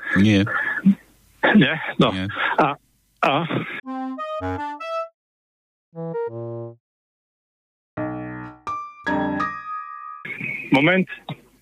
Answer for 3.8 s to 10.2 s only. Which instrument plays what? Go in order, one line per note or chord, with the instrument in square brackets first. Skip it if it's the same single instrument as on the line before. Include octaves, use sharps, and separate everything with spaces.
[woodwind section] C4
D#5
F#2
D4
E5
[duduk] E3
A#4
A#2
[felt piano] B1
D6
F2 D3 G3 A#5 G#6
D6 D#6 A#6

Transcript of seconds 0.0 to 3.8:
Nie. Nie? No. Nie. A, a,